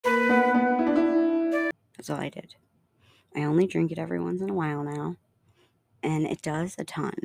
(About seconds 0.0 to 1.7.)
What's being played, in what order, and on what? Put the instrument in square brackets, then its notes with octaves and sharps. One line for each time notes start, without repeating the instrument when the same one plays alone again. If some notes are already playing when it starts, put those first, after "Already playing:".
[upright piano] A#3 [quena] B4
[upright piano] B3
B3
E4
D4
E4
[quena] D5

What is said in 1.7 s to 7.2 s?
That's all I did. I only drink it every once in a while now, and it does a ton.